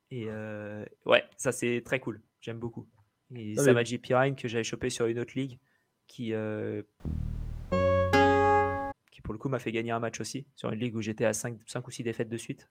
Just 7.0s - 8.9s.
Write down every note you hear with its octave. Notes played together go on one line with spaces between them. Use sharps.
D#1
F#2 C#5
C#4 G#4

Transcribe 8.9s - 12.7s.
qui pour le coup m'a fait gagner un match aussi sur une ligue où j'étais à 5, 5 ou 6 défaites de suite.